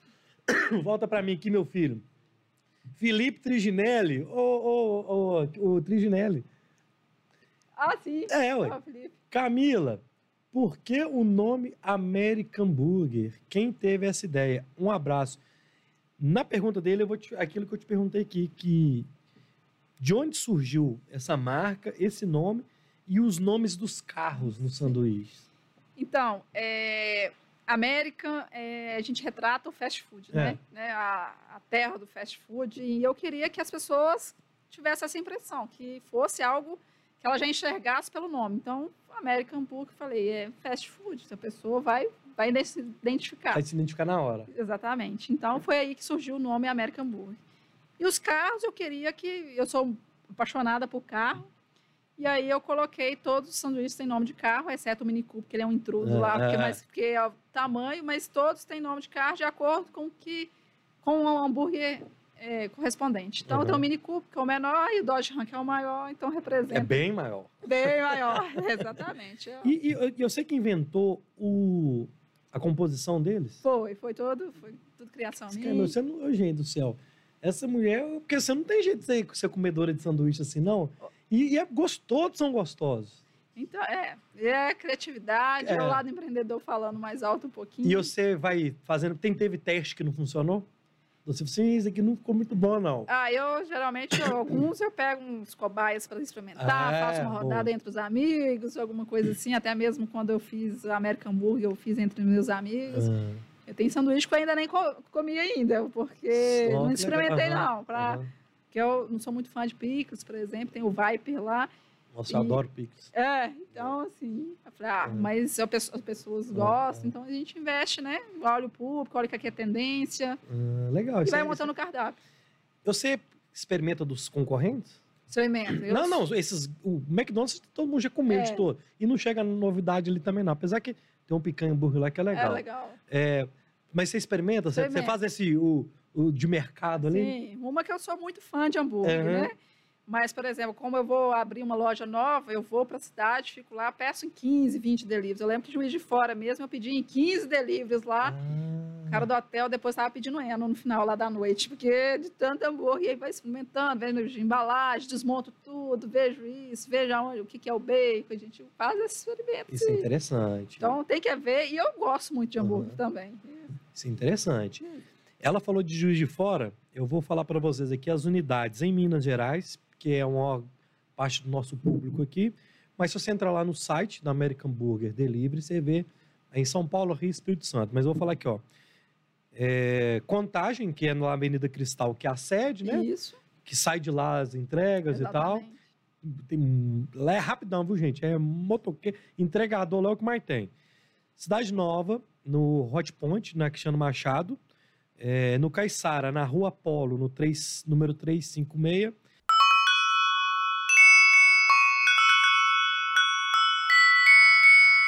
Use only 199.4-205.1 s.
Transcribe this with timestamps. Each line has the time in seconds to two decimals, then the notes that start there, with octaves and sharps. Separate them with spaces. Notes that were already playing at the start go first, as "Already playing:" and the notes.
199.49 E6
199.60 C#6
199.71 E6
199.87 F#6
200.89 E7
200.97 C#7
201.33 C#7
201.70 C#6
202.07 F#6
202.18 E6
202.29 F#6
202.44 F#6
203.16 F#6
203.54 E6
203.90 B6
204.26 C#7
204.63 C#7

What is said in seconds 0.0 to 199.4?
Volta para mim aqui, meu filho. Felipe Triginelli. Ô, ô, ô, o Triginelli. Ah, sim. É, ué. Ah, Camila, por que o nome American Burger? Quem teve essa ideia? Um abraço. Na pergunta dele, eu vou te, aquilo que eu te perguntei aqui, que de onde surgiu essa marca, esse nome e os nomes dos carros no sanduíche? Então, é, American, é, a gente retrata o fast food, é. né? né? A, a, terra do fast food. E eu queria que as pessoas tivessem essa impressão, que fosse algo que ela já enxergasse pelo nome. Então, American Burger, falei, é fast food. Então, a pessoa vai, vai se identificar. Vai se identificar na hora. Exatamente. Então, foi aí que surgiu o nome American Burger. E os carros, eu queria que... Eu sou apaixonada por carro. E aí eu coloquei todos os sanduíches têm nome de carro, exceto o Mini Cooper, que ele é um intruso é, lá, porque, é. mais, porque é o tamanho, mas todos têm nome de carro de acordo com que com o hambúrguer é, correspondente. Então uhum. tem o Mini Cooper, que é o menor, e o Dodge Ram, que é o maior, então representa. É bem maior. Bem maior, exatamente. E, e eu, sei que inventou o, a composição deles? Foi, foi todo, foi tudo criação minha. Cara, você não, gente do céu. Essa mulher, porque você não tem jeito de ser, ser comedora de sanduíche assim, não. E, e é gostoso, são gostosos. Então, é, é criatividade, é. é o lado empreendedor falando mais alto um pouquinho. E você vai fazendo. Tem, teve teste que não funcionou? Você falou assim, isso aqui não ficou muito bom, não. Ah, eu geralmente, eu, alguns eu pego uns cobaias para experimentar, é, faço uma rodada entre os amigos, alguma coisa assim. Até mesmo quando eu fiz a American Burger, eu fiz entre meus amigos. Ah. Eu tenho sanduíche que eu ainda nem comi ainda, porque Só não experimentei, não. Pra, que eu não sou muito fã de picles, por exemplo, tem o Viper lá. Nossa, e, eu adoro picles. É, então assim, eu falei, ah, é. mas eu, as pessoas é, gostam, é. então a gente investe, né? Olha o público, olha o que é tendência. Ah, legal. E vai é, montando o cardápio. Você experimenta dos concorrentes? Experimenta. Não, não, esses. O McDonald's todo mundo já comeu é. de todo. E não chega novidade ali também, não. Apesar que tem um picanha hambúrguer lá que é É legal. legal. É, mas você experimenta? Você, você Experimento. faz esse, o de mercado ali? Sim, uma que eu sou muito fã de hambúrguer, Aham. né? Mas, por exemplo, como eu vou abrir uma loja nova, eu vou para a cidade, fico lá, peço em 15, 20 deliveries. Eu lembro que Juiz de Fora mesmo, eu pedi em 15 deliveries lá. O Ah, cara do hotel depois estava pedindo eno no final lá da noite, porque de tanto hambúrguer, e aí vai experimentando, vendo de embalagem, desmonto tudo, vejo isso, vejo aonde, o que, que é o bacon, a gente faz esse experimento. isso é interessante. Então tem que ver, e eu gosto muito de hambúrguer Aham. também. Isso é interessante. Ela falou de Juiz de Fora. Eu vou falar para vocês aqui as unidades em Minas Gerais, que é uma parte do nosso público aqui. Mas se você entrar lá no site da American Burger Delivery, você vê em São Paulo, Rio e Espírito Santo. Mas eu vou falar aqui, ó. É, Contagem, que é na Avenida Cristal, que é a sede, né? Isso, Que sai de lá as entregas e tal. exatamente. Tem, lá é rapidão, viu, gente? É motoqueiro, entregador lá é o que mais tem. Cidade Nova, no Hot Point, na Cristiano Machado. É, no Caiçara, na Rua Polo, no 3, número 356.